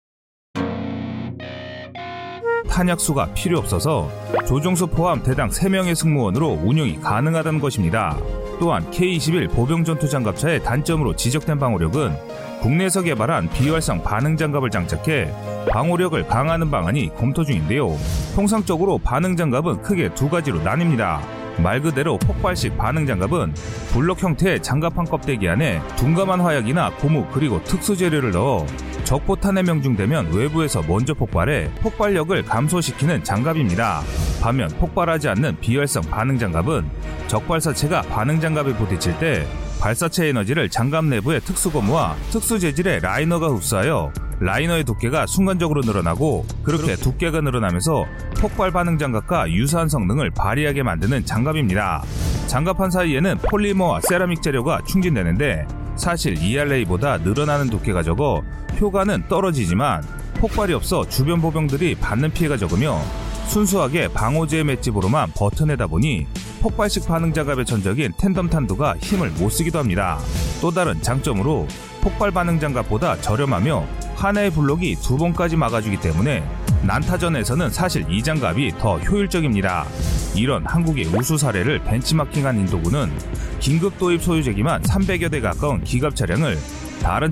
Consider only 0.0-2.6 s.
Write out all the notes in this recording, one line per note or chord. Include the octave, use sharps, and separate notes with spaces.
B1 F#2 B2 F3 A3
C#5 D#5
F#4 F5
A#4